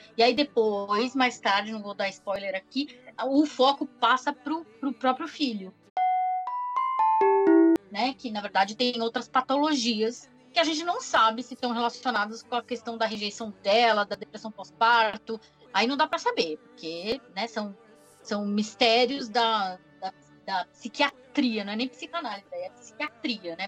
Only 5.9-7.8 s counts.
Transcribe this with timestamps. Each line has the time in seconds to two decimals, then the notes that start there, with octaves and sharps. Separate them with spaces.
5.97 F#5
6.47 B5
6.76 C6
6.99 A5
7.21 G4
7.47 E4